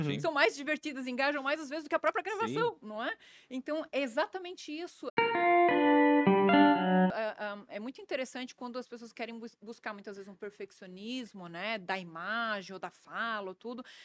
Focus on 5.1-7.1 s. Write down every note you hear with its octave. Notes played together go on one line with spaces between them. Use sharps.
A#4
F4
D4 B4
G3
D4 F5
F#3